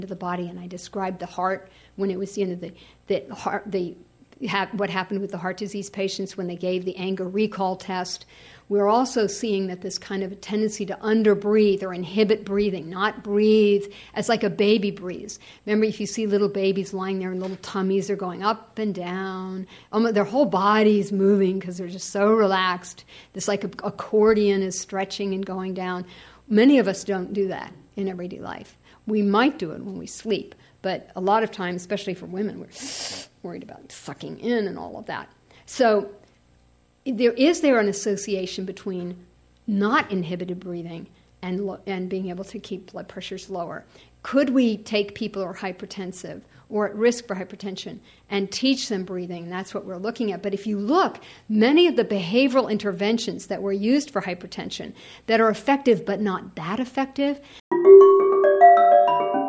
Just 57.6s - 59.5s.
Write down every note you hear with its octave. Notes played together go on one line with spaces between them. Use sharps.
F4
G4
C#6
G#4
G#4
D5
F5
E6
D5
B5
G#4
C#4